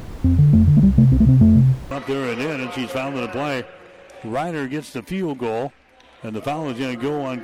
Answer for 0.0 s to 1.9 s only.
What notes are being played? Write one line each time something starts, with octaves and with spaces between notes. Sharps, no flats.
F2 C4
D3
F2 A3
D3
A3
C2 G3
C3 A3
C2 C4
A3
C3 C4
F2 A3
C3